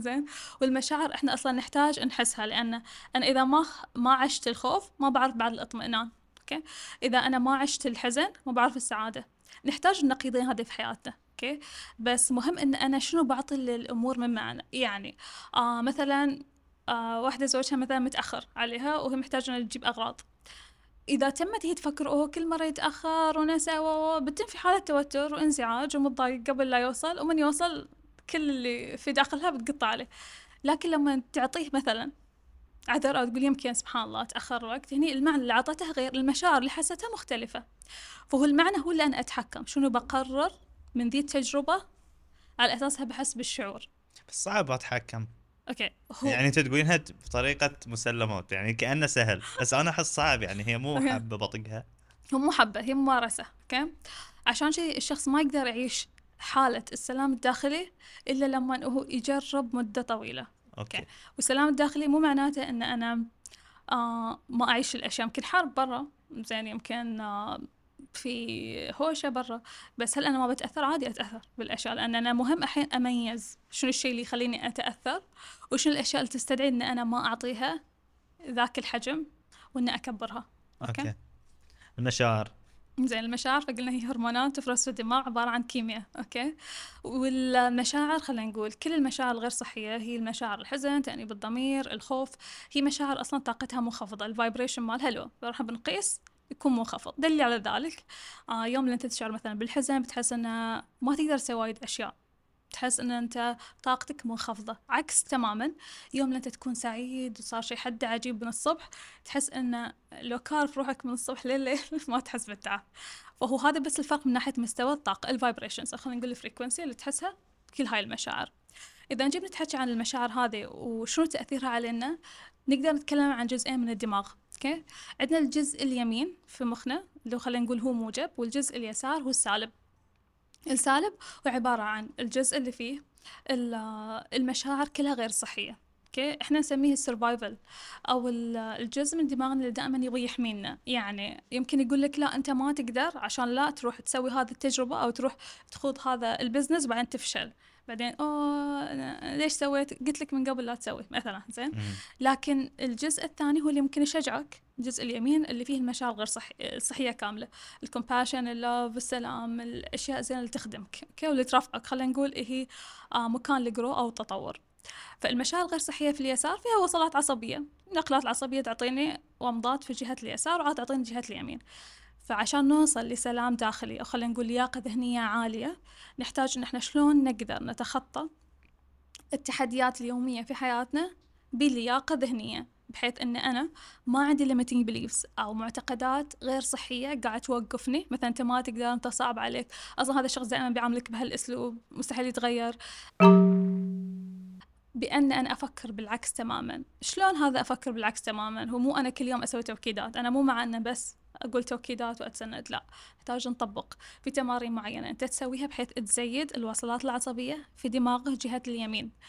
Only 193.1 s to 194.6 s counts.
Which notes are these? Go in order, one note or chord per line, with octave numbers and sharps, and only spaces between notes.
F#3 G4 A#5 D6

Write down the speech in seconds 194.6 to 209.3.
بأن أنا أفكر بالعكس تماما. شلون هذا أفكر بالعكس تماما؟ هو مو أنا كل يوم أسوي توكيدات أنا مو مع إنه بس أقول توكيدات وأتسند. لا نحتاج نطبق في تمارين معينة. أنت تسويها بحيث تزيد الوصلات العصبية في دماغه جهة اليمين